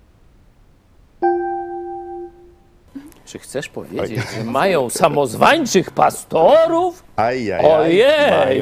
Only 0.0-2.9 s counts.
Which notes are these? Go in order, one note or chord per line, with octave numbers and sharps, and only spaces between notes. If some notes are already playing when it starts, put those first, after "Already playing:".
F4 G5